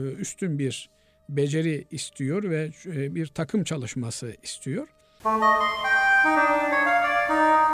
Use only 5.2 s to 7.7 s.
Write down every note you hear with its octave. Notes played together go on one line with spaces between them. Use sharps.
A3
D#5
C6
G5
D#4
D4
C#5
F5
D5
D#4